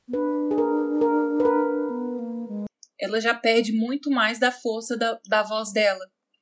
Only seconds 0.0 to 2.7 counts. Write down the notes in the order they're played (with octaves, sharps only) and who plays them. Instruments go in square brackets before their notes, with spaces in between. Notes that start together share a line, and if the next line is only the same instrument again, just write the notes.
[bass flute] B3
[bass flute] D4 [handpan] B4
[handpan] G#4
A#4
A#4
B4
A#4
[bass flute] B3
A#3
G#3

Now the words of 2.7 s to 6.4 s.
ela já perde muito mais da força da, da voz dela,